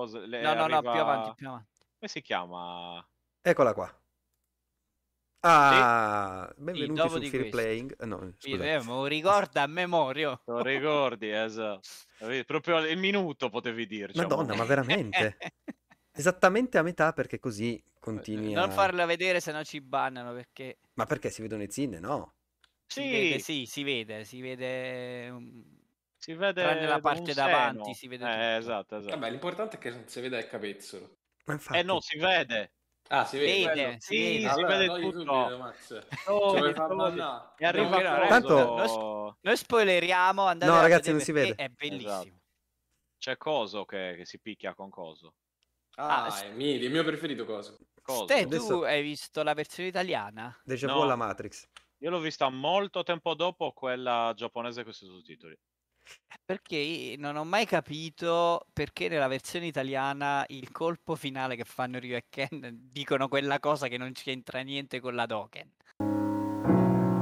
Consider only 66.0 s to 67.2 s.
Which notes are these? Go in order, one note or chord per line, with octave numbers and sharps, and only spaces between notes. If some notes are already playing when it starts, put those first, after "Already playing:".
Already playing: G#2 G#3 C#4
B1 A2 F#3 C#4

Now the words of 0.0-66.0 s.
cose. le- no, no, no, arriva- più avanti, più avanti. Come si chiama? Eccola qua. Ah, benvenuti dopo su Fear questo. Playing. No, Sì, scusa. eh, me lo ricorda a memoria. Lo ricordi? esatto. Proprio il minuto potevi dirci. Madonna, ma veramente? Esattamente a metà perché così continui a... Non farla vedere se no ci bannano perché Ma perché si vedono i zinne? No. si Sì, vede, sì, si vede, si vede si vede tranne la parte davanti, si vede Eh, tutto. esatto, esatto. Vabbè, l'importante è che non si veda il capezzolo. Infatti... Eh no, si vede. Ah, si vede. Vede, Sì, vede. si Allora, vede tutto. subito, Max. Ci vuoi mi far trovi- bannare? E arriva No, coso- Tanto- Noi spoileriamo, andate No, ragazzi, non si vede. È bellissimo. Esatto. C'è Coso che, che si picchia con Coso. Ah, Ah, è miti, il mio preferito cosa? Coso. Ste, tu Adesso- hai visto la versione italiana? Deja No. alla Matrix. Io l'ho vista molto tempo dopo quella giapponese con i sottotitoli. Perché non ho mai capito perché nella versione italiana il colpo finale che fanno Ryu e Ken dicono quella cosa che non c'entra niente con la Doken.